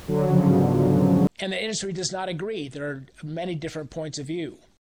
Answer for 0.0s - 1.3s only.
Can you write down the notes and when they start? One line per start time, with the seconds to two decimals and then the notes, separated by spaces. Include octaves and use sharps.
0.08 D3 F#3
0.27 C#3 F3
0.45 G#2 B2